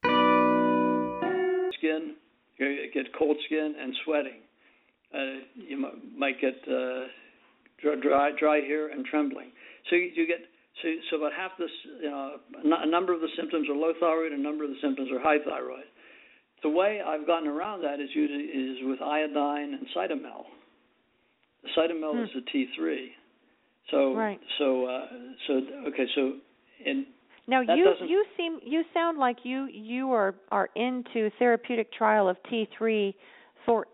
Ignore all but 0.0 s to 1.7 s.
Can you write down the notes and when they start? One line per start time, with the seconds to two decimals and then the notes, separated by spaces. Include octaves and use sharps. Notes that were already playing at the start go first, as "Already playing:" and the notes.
0.05 B1 B4 D5
1.22 F4 F#4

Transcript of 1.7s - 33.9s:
skin, you get cold skin and sweating. Uh, you might get uh, dry dry hair and trembling. So you, you get so so about half this you know a number of the symptoms are low thyroid, and a number of the symptoms are high thyroid. The way I've gotten around that is usually is with iodine and cytomel. Cytomel Hmm. is a T3. So Right. so uh, so okay so in Now That you doesn't- you seem you sound like you you are are into therapeutic trial of T3 for